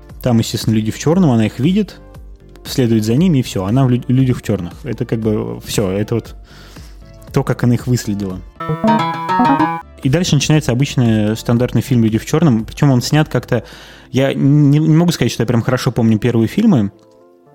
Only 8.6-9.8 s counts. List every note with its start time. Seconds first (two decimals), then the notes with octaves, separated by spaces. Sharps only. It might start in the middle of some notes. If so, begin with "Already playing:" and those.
Already playing: E3
8.69 D#3
8.84 D#3 A3
8.99 E3
9.14 E3
9.29 F#3
9.39 B3
9.45 D#3 C#4
9.59 E3 D#4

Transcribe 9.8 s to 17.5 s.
И дальше начинается обычный стандартный фильм «Люди в черном», причем он снят как-то... Я не, не могу сказать, что я прям хорошо помню первые фильмы,